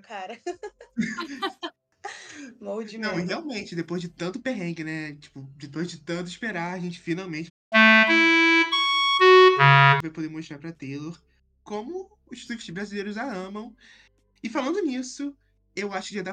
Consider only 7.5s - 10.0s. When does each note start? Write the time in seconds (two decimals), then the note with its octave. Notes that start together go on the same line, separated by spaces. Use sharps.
7.73 A3
8.08 E4
8.72 C#6
9.20 F#4
9.58 C#3